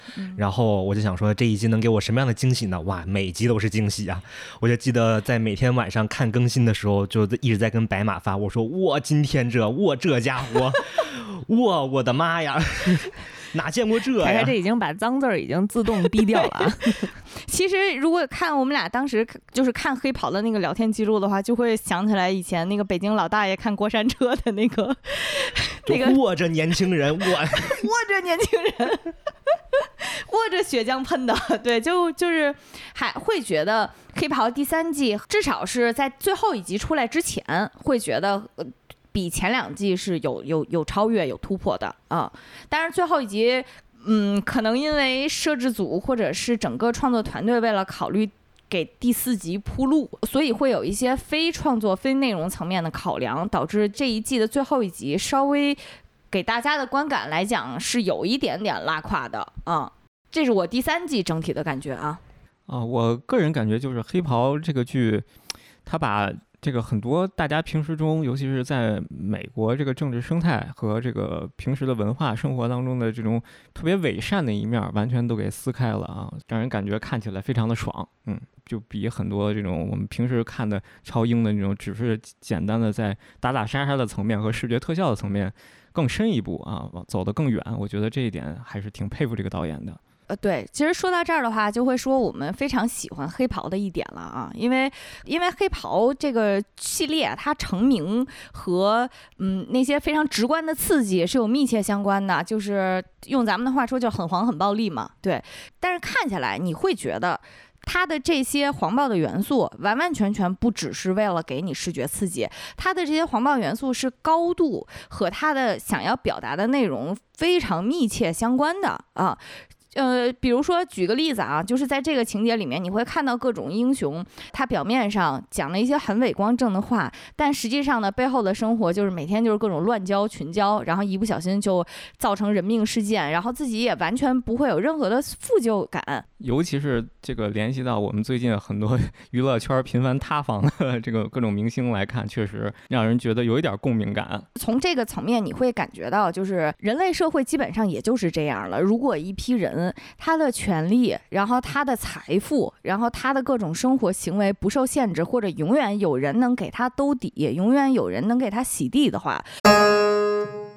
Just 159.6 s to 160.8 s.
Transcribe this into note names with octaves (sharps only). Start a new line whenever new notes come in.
G#3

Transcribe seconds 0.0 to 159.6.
嗯然后我就想说这一季能给我什么样的惊喜呢？哇，每集都是惊喜啊！我就记得在每天晚上看更新的时候，就一直在跟白马发，我说我今天这我这家伙，我我的妈呀，哪见过这呀凯凯这？已经把脏字儿已经自动逼掉了啊！其实如果看我们俩当时就是看黑袍的那个聊天记录的话，就会想起来以前那个北京老大爷看过山车的那个那个握着年轻人，握 握着年轻人，握着血浆喷的，对，就就是还会觉得黑袍第三季至少是在最后一集出来之前，会觉得。比前两季是有有有超越有突破的啊，但是最后一集，嗯，可能因为摄制组或者是整个创作团队为了考虑给第四集铺路，所以会有一些非创作、非内容层面的考量，导致这一季的最后一集稍微给大家的观感来讲是有一点点拉胯的啊、这是我第三季整体的感觉啊。啊，我个人感觉就是《黑袍》这个剧，它把这个很多大家平时中，尤其是在美国这个政治生态和这个平时的文化生活当中的这种特别伪善的一面儿，完全都给撕开了啊，让人感觉看起来非常的爽。嗯，就比很多这种我们平时看的超英的那种，只是简单的在打打杀杀的层面和视觉特效的层面更深一步啊，走得更远。我觉得这一点还是挺佩服这个导演的。对，其实说到这儿的话，就会说我们非常喜欢黑袍的一点了啊，因为因为黑袍这个系列它成名和嗯那些非常直观的刺激是有密切相关的，就是用咱们的话说，就很黄很暴力嘛，对。但是看起来你会觉得。它的这些黄暴的元素，完完全全不只是为了给你视觉刺激，它的这些黄暴元素是高度和它的想要表达的内容非常密切相关的啊。呃，比如说举个例子啊，就是在这个情节里面，你会看到各种英雄，他表面上讲了一些很伟光正的话，但实际上呢，背后的生活就是每天就是各种乱交群交，然后一不小心就造成人命事件，然后自己也完全不会有任何的负疚感。尤其是这个联系到我们最近很多娱乐圈频繁塌房的 这个各种明星来看，确实让人觉得有一点共鸣感。从这个层面，你会感觉到，就是人类社会基本上也就是这样了。如果一批人他的权利，然后他的财富，然后他的各种生活行为不受限制，或者永远有人能给他兜底，永远有人能给他洗地的话，